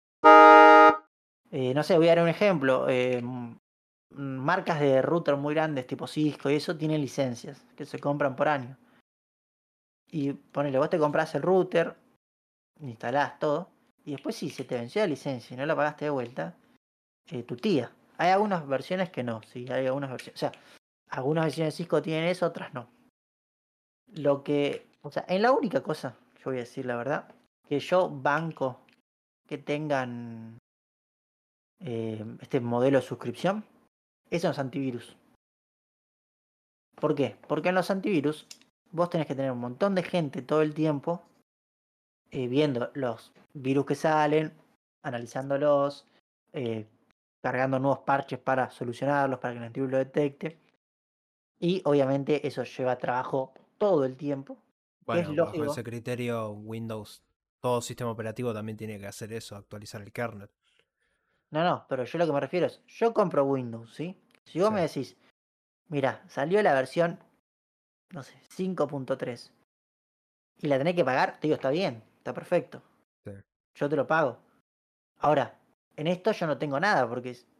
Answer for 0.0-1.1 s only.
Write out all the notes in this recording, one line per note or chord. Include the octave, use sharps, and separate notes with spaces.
D#4 G#4 A#4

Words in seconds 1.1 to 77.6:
Eh, no sé, voy a dar un ejemplo. eh, marcas de router muy grandes, tipo Cisco y eso, tienen licencias que se compran por año. Y ponele, vos te compras el router, instalás todo, y después si se te venció la licencia y no la pagaste de vuelta, eh, tu tía. Hay algunas versiones que no, sí, hay algunas versiones. O sea, algunas versiones de Cisco tienen eso, otras no. Lo que, o sea, en la única cosa, yo voy a decir la verdad, que yo banco que tengan eh, este modelo de suscripción, es en los antivirus. ¿Por qué? Porque en los antivirus vos tenés que tener un montón de gente todo el tiempo eh, viendo los virus que salen, analizándolos, eh, cargando nuevos parches para solucionarlos, para que el antivirus lo detecte. Y obviamente eso lleva trabajo todo el tiempo. Bueno, bajo ese criterio, Windows, todo sistema operativo también tiene que hacer eso, actualizar el kernel. No, no, pero yo lo que me refiero es, yo compro Windows, ¿sí? Si vos me decís, mira, salió la versión, no sé, 5.3, y la tenés que pagar, te digo, está bien, está perfecto. Yo te lo pago. Ahora, en esto yo no tengo nada, porque